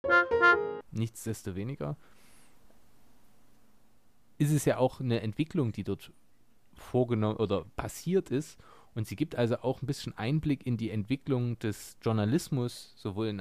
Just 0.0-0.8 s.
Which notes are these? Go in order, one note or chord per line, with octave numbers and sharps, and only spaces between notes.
C#5
F4 C5
A#4
F4
G#4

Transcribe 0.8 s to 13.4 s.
Nichtsdestoweniger ist es ja auch eine Entwicklung, die dort vorgenommen oder passiert ist. Und sie gibt also auch ein bisschen Einblick in die Entwicklung des Journalismus, sowohl in